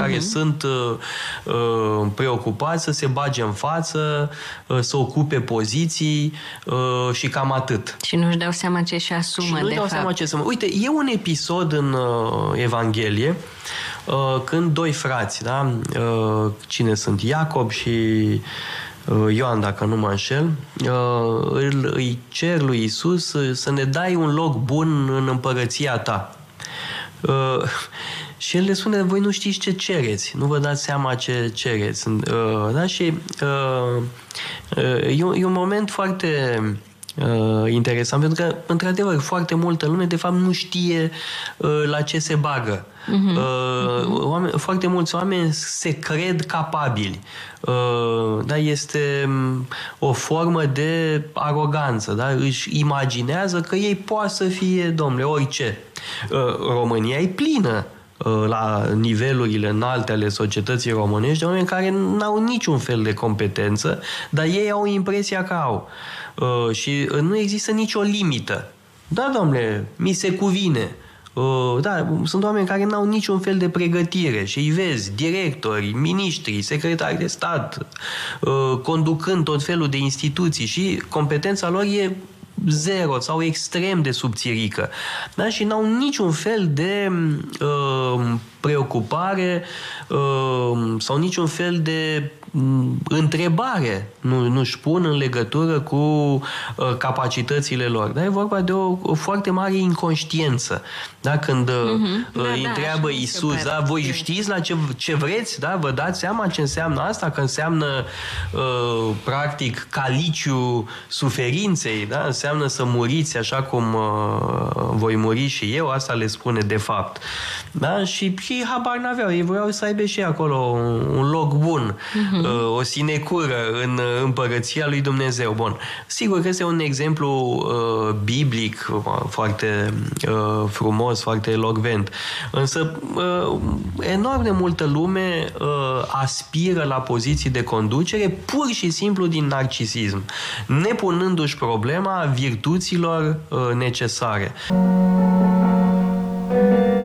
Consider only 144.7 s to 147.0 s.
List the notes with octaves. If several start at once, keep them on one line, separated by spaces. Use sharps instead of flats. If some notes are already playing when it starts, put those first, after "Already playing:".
Already playing: F#3 A#3 A#4
A#3 A#4
A3 A4
A3 A4
A#3 A#4
G3 B3 B4
A#3 A#4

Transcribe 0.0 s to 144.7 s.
care sunt uh, uh, preocupați să se bage în față, uh, să ocupe poziții uh, și cam atât. Și nu-și dau seama ce și asumă, și nu de dau fapt. seama ce să Uite, e un episod în uh, Evanghelie uh, când doi frați, da? Uh, cine sunt? Iacob și Uh, Ioan, dacă nu mă înșel, uh, îl, îi cer lui Isus să ne dai un loc bun în împărăția ta. Uh, și el le spune, voi nu știți ce cereți, nu vă dați seama ce cereți. Da? Și e un, e un moment foarte uh, interesant, pentru că, într-adevăr, foarte multă lume, de fapt, nu știe uh, la ce se bagă. Uh-huh. Uh, oameni, foarte mulți oameni se cred capabili. Uh, da, este um, o formă de aroganță. Da? Își imaginează că ei poate să fie, domnule, orice. Uh, România e plină uh, la nivelurile înalte ale societății românești, de oameni care n-au niciun fel de competență, dar ei au impresia că au. Uh, și nu există nicio limită. Da, domnule, mi se cuvine. Uh, da, sunt oameni care n-au niciun fel de pregătire și îi vezi, directori, miniștri, secretari de stat, uh, conducând tot felul de instituții și competența lor e zero sau extrem de subțirică. Da? Și n-au niciun fel de uh, preocupare uh, sau niciun fel de mm, întrebare nu, nu-și pun în legătură cu uh, capacitățile lor. Dar e vorba de o, o foarte mare inconștiență. Da? Când uh-huh. da, îi da, întreabă Iisus, da, voi știți la ce, ce vreți? Da? Vă dați seama ce înseamnă asta? Că înseamnă uh, practic caliciu suferinței, da? înseamnă să muriți așa cum uh, voi muri și eu, asta le spune de fapt. Da? Și, și ei habar n-aveau. Ei vreau să aibă și acolo un loc bun, uh-huh. O sinecură în împărăția lui Dumnezeu. Bun. Sigur că este un exemplu uh, biblic uh, foarte uh, frumos, foarte elocvent. Însă uh, enorm de multă lume uh, aspiră la poziții de conducere pur și simplu din narcisism, nepunându-și problema virtuților uh, necesare.